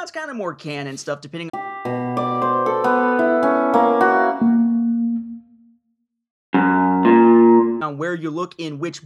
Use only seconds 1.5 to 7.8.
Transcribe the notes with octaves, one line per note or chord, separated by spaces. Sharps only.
G4
B2
D5
C5
A4
B3
E4
C#4
A#3
F#4
A#3
F#2
A#2